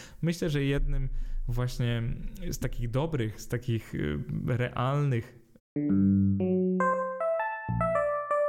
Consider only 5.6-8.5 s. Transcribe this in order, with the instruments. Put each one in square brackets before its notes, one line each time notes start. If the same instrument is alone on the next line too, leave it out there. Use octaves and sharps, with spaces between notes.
[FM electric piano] D3
G2
F#3
C5
C5
E5
A5
A#1
E5
D5
D5